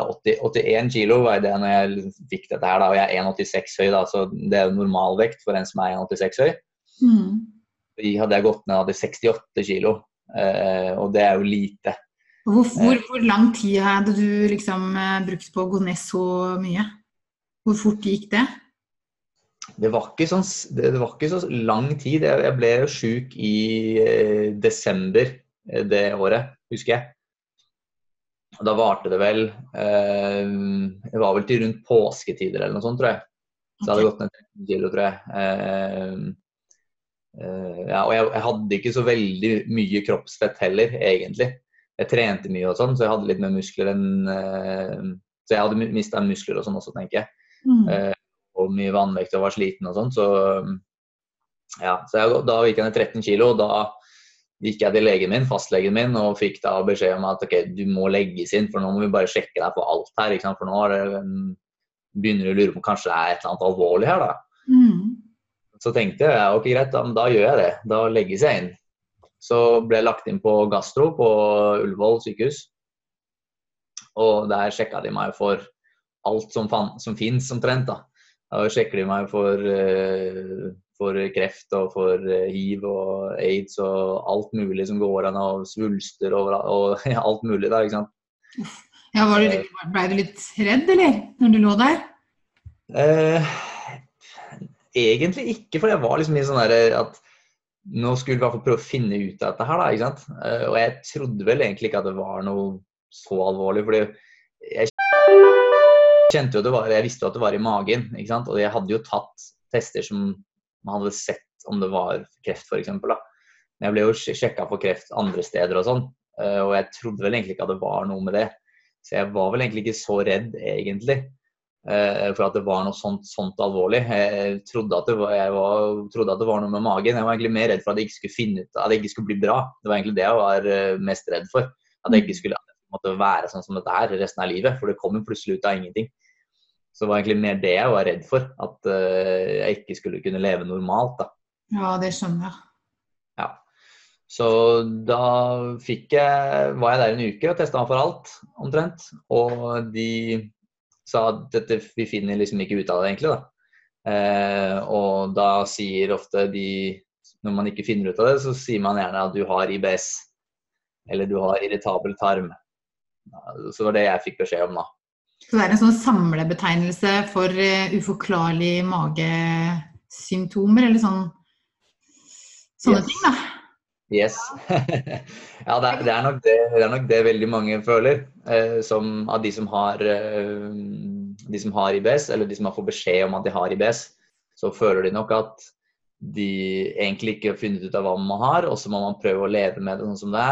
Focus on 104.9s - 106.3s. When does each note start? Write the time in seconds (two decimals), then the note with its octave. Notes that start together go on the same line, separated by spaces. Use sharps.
104.98 G5
105.13 D5
105.28 G4
105.43 B4
105.72 D5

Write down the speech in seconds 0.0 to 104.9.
80, 81 kg veide jeg når jeg fikk dette her, da, og jeg er 1,86 høy, da, så det er jo normalvekt for en som er 1,86 høy. Mm. hadde jeg gått ned, hadde 68 kg. Eh, og det er jo lite. Hvor, hvor, eh. hvor, lang tid hadde du liksom eh, brukt på å gå ned så mye? Hvor fort gikk det? Det var ikke, sånn, det var ikke så lang tid. Jeg ble jo sjuk i desember det året, husker jeg. Og da varte det vel Det var vel til rundt påsketider eller noe sånt, tror jeg. Så jeg hadde gått ned 13 kilo, tror jeg. eh, ja, og jeg, jeg, hadde ikke så veldig mye kroppsfett heller, egentlig. Jeg trente mye og sånn, så jeg hadde litt mer muskler enn eh, Så jeg hadde mista muskler og sånn også, tenker jeg. Mm. Og mye vannvekt og var sliten og sånn, så ja. Så jeg, da gikk jeg ned 13 kilo, og da gikk jeg til legen min, fastlegen min og fikk da beskjed om at ok, du må legges inn, for nå må vi bare sjekke deg på alt her. ikke sant? For nå det, begynner du å lure på om kanskje det er et eller annet alvorlig her. da. Mm. Så tenkte jeg ja, ok, greit, da, da, gjør jeg det. Da legges jeg inn. Så ble jeg lagt inn på gastro på Ullevål sykehus. Og der sjekka de meg for alt som, som fins omtrent. da. Da sjekker de meg for uh, for kreft og for eh, hiv og aids og alt mulig som går an, og svulster og, og ja, alt mulig. da, ikke sant? Ja, var du, Ble du litt redd, eller, når du lå der? Eh, egentlig ikke, for jeg var liksom i sånn der at nå skulle vi i hvert fall prøve å finne ut av dette her, da. ikke sant? Eh, og jeg trodde vel egentlig ikke at det var noe så alvorlig. fordi jeg